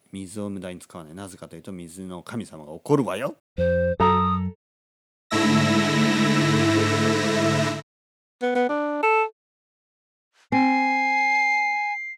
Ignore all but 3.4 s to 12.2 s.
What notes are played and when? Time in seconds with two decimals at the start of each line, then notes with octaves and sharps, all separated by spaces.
3.58 F2 C5
4.00 F#2 F#3 A4 A#5 D#6
5.30 G#2 D3 A3 E4 E6 A#6
8.42 B3
8.55 B3
8.69 D4
9.03 A4
10.52 C4 G#5 C7